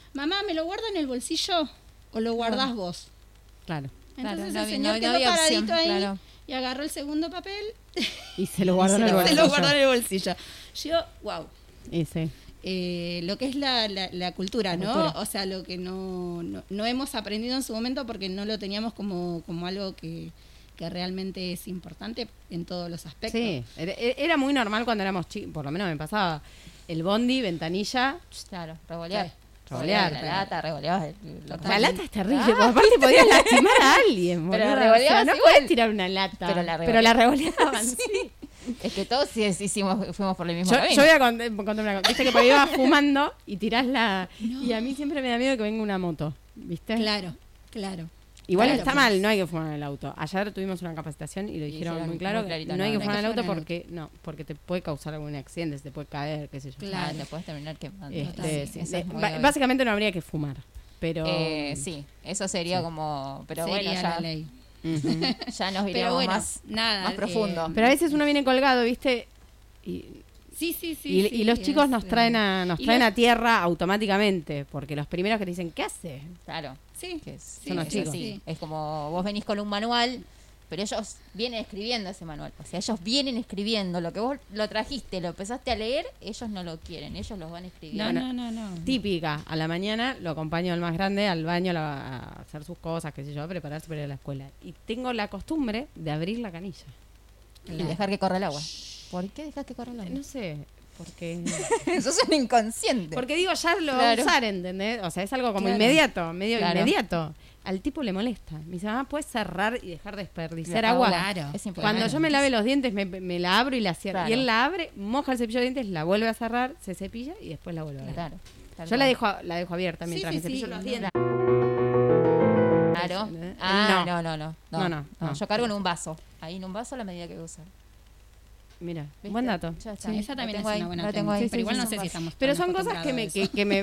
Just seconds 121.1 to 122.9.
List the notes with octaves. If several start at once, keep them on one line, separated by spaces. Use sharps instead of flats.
B2 F4
B2
F#4
B2
B2 F#4
B2
B2
E3 A4
E3 A#4
A2 C5
A2 B4
E3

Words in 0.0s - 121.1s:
mamá, ¿me lo guarda en el bolsillo o lo guardás vos? Claro. Claro, Entonces no el señor no- quedó paradito opción, ahí claro. y agarró el segundo papel Y se lo guardó en el lo- se bolsillo. lo guardó en el bolsillo. Yo, wow. Sí. eh, lo que es la, la- la cultura, La ¿no? cultura. O sea, lo que no, no, no hemos aprendido en su momento porque no lo teníamos como, como algo que, que realmente es importante en todos los aspectos. Sí, era, muy normal cuando éramos chicos, por lo menos me pasaba. El bondi, ventanilla. Claro, revolear. Sí, revolear, la lata, revolear. La lata es terrible, porque aparte podías lastimar a alguien. Pero la revoleabas no podés tirar una lata. Pero la pero la revoleabas. revoleaban, sí. Es que todos sí hicimos, fuimos por el mismo Yo, camino. yo voy a cont- contar una cosa. Viste que por ahí ibas fumando y tirás la. Y a mí siempre me da miedo que venga una moto. ¿Viste? Claro, claro. Igual Claro, está pues. mal, no hay que fumar en el auto. Ayer tuvimos una capacitación y lo dijeron muy claro muy que clarito, no hay que fumar en el auto porque no, porque te puede causar algún accidente, se te puede caer, qué sé yo. Claro. Ah, te puedes terminar quemando. Este, Sí, sí, es básicamente no habría que fumar, pero Eh, sí, eso sería Sí. como. Pero Sería bueno, la ya, ley. Ujú. ya nos iremos bueno, más, nada. más profundo. eh, pero a veces uno viene colgado, ¿viste? Y, sí, sí, sí. y, sí, y los chicos nos eh, traen a nos y traen los- a tierra automáticamente, porque los primeros que te dicen, ¿qué hace? Claro. Sí, Que Son los chicos. Sí. Es como vos venís con un manual, pero ellos vienen escribiendo ese manual. O sea, ellos vienen escribiendo. Lo que vos lo trajiste, lo empezaste a leer, ellos no lo quieren. Ellos los van No, escribiendo. no, no, no. Típica, a la mañana lo acompaño al más grande al baño a, hacer sus cosas, qué sé yo, a prepararse para ir a la escuela. Y tengo la costumbre de abrir la canilla. Y dejar que corra el agua. ¿Por qué dejas que corra el agua? No sé, porque Eso es un inconsciente. Porque digo, ya lo va a Claro. usar, ¿entendés? O sea, es algo como Claro. inmediato, medio Claro. inmediato. Al tipo le molesta. Me dice, mamá, ¿puedes cerrar y dejar de desperdiciar agua? Claro. Es importante. Cuando yo me lave los dientes, me, me la abro y la cierro. Claro. Y él la abre, moja el cepillo de dientes, la vuelve a cerrar, se cepilla y después la vuelve a abrir. Claro. tal Yo cual. la dejo, la dejo abierta mientras sí, me cepillo sí, los dientes.